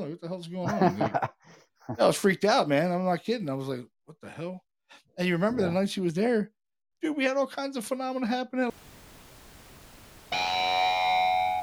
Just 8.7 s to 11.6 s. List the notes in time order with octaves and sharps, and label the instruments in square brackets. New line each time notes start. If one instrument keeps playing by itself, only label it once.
[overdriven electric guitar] F#5 G#5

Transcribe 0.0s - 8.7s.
Like, what the hell's going on? I was freaked out, man. I'm not kidding. I was like, what the hell? And you remember the night she was there? Dude, we had all kinds of phenomena happen at